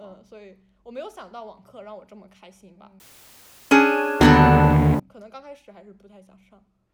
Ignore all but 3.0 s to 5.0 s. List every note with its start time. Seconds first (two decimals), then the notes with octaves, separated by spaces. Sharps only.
3.71 C#4 D4 G#4
4.21 D#2 D3 F#3 G3 B3 D4 A4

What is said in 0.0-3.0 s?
嗯，所以我没有想到网课让我这么开心吧？